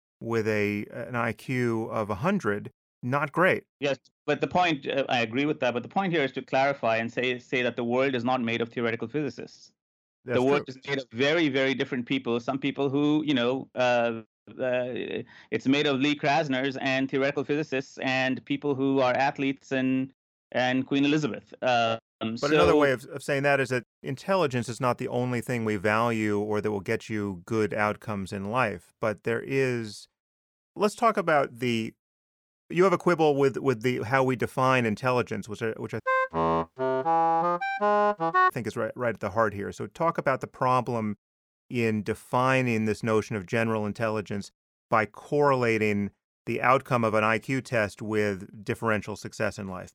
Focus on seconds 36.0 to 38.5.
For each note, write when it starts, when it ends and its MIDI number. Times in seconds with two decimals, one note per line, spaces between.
36.07 36.24 72
36.33 36.61 40
36.79 37.01 48
37.04 37.41 52
37.42 37.56 53
37.61 37.77 79
37.81 38.10 56
38.20 38.29 52
38.34 38.48 66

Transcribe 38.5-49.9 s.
think is right right at the heart here. So talk about the problem in defining this notion of general intelligence by correlating the outcome of an IQ test with differential success in life?